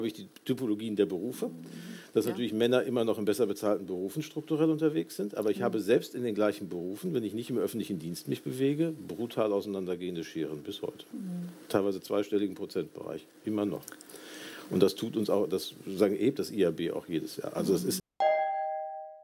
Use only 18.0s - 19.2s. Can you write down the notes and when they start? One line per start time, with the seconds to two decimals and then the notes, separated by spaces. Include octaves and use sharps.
18.20 D#5 G5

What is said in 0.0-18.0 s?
habe ich die Typologien der Berufe, dass ja. natürlich Männer immer noch in besser bezahlten Berufen strukturell unterwegs sind. Aber ich mhm. habe selbst in den gleichen Berufen, wenn ich nicht im öffentlichen Dienst mich bewege, brutal auseinandergehende Scheren bis heute. Mhm. Teilweise zweistelligen Prozentbereich. Immer noch. Und das tut uns auch, das sagen eben das IAB auch jedes Jahr. Also es ist